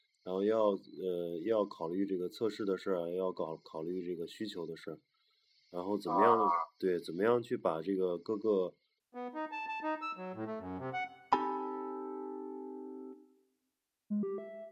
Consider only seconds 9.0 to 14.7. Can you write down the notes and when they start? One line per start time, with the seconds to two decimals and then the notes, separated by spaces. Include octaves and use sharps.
9.15 B3
9.34 D#4
9.52 A5
9.68 A5
9.83 D#4
10.02 E6
10.17 F#3
10.34 A2
10.47 A3
10.60 F#2
10.79 C3
10.93 F#5
11.33 C4 D#4 G4 A4 G#5 B5
14.10 G#3
14.23 G4
14.38 E5